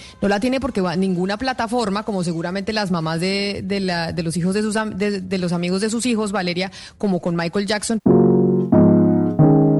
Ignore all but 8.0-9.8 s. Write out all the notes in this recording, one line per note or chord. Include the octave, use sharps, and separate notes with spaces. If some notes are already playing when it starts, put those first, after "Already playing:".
C#3 F#3 A#3 F4
G#2 F3 B3 D#4
D#3 G#3 C#4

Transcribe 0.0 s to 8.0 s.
No la tiene porque va- ninguna plataforma, como seguramente las mamás de, de, la- de los hijos de, sus, de los amigos de sus hijos, Valeria, como con Michael Jackson,